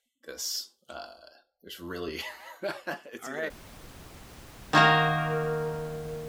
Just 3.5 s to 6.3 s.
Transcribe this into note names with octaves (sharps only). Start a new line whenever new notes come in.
D#3 A#3 F#4 A#4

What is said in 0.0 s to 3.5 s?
this. Uh, there's really it's All either right.